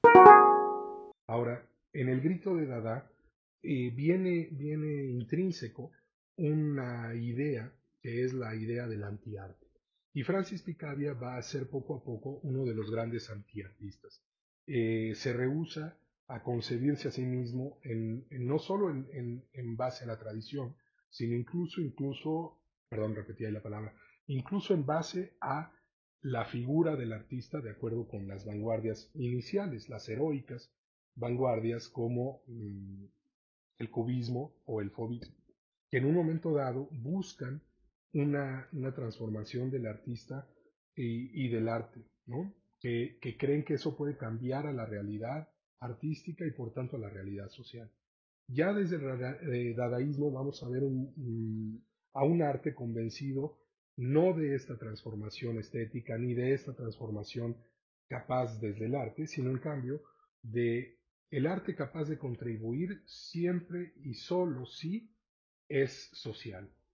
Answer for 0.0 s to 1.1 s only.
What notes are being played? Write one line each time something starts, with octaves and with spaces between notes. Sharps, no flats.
A#4
F#4
G#4